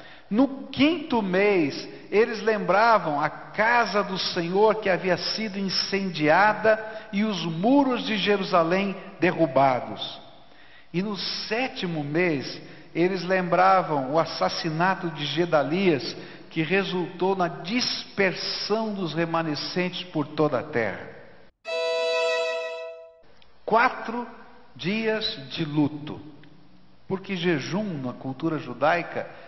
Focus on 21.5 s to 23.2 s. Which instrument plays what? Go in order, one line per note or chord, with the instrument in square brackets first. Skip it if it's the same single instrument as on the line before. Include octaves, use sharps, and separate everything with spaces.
[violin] B4 E5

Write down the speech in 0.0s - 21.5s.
No quinto mês, eles lembravam a casa do Senhor que havia sido incendiada e os muros de Jerusalém derrubados. E no sétimo mês, eles lembravam o assassinato de Gedalias, que resultou na dispersão dos remanescentes por toda a terra.